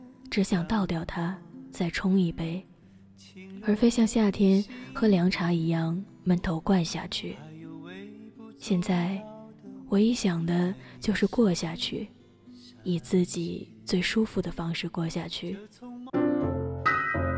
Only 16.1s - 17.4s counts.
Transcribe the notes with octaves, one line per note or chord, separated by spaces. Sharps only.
A#2 F3 C4 D4
F1 A4
D#6 E6 F#6 G6 A#6 B6
F1